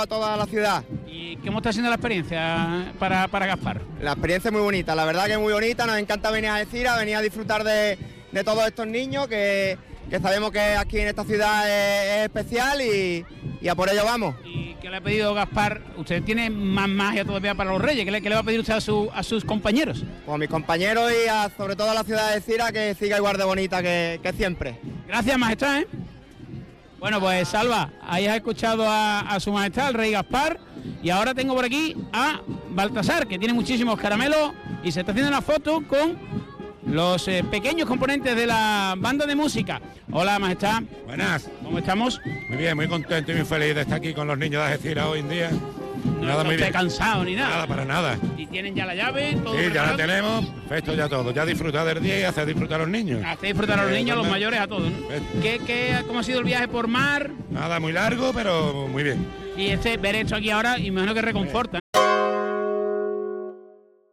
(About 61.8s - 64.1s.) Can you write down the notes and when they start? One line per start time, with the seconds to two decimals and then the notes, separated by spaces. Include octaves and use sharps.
61.94 G#3 F#4 C5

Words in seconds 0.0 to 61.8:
a toda la ciudad. ¿Y cómo está siendo la experiencia para, para Gaspar? La experiencia es muy bonita, la verdad que es muy bonita, nos encanta venir a Algeciras, venir a disfrutar de, de todos estos niños que, que sabemos que aquí en esta ciudad es, es especial y, y a por ello vamos. ¿Y qué le ha pedido Gaspar? Usted tiene más magia todavía para los reyes. ¿Qué le, qué le va a pedir usted a, su- a sus compañeros? Pues a mis compañeros y a- sobre todo a la ciudad de Algeciras que siga igual de bonita que, que siempre. Gracias, majestad. ¿eh? Bueno, pues Salva, ahí has escuchado a, a su majestad, el rey Gaspar. Y ahora tengo por aquí a Baltasar, que tiene muchísimos caramelos y se está haciendo una foto con los eh, pequeños componentes de la banda de música. Hola, majestad. Buenas. ¿Cómo estamos? Muy bien, muy contento y muy feliz de estar aquí con los niños de Algeciras hoy en día. No nada muy bien. cansado ni nada. Nada, para nada. Y tienen ya la llave, todo Sí, ya la tenemos. Perfecto, ya todo. Ya disfrutar del día y hacer disfrutar a los niños. Hace disfrutar a los niños, a los mayores, a todos. ¿no? ¿Qué, qué, ¿Cómo ha sido el viaje por mar? Nada, muy largo, pero muy bien. Y este, ver esto aquí ahora, imagino que reconforta,